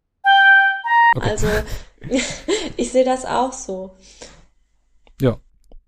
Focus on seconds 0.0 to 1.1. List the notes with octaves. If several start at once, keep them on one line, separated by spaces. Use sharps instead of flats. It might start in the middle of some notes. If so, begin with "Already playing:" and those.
G5
A#5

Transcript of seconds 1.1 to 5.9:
Okay. Also ich sehe das auch so. Ja.